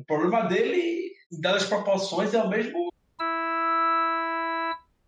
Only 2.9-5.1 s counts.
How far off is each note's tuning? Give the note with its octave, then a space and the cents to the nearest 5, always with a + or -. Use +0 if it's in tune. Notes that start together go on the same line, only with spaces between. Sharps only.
E4 +0 E6 +0